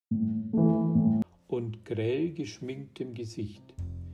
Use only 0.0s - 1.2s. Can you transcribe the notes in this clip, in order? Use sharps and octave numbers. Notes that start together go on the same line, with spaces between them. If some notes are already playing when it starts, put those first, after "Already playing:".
A2
E3 A3
A2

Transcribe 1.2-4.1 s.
und grell geschminktem Gesicht.